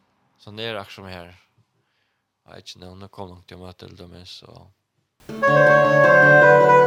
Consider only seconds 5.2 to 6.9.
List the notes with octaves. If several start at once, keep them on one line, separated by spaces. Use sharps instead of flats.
A3
D3 C#5
C5
A3 C#5
D3
F#3 C5
D3
F#3 B4
F#3
B4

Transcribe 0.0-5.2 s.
så det är också med her og inte, hon kom långt till å møte dem minst